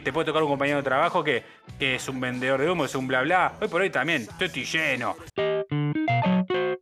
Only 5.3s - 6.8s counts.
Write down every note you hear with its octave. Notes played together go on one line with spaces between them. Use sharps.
G4 D#5
D3
D#4
B2 F5
F#3 C#5 D#5 A5
F#4 C5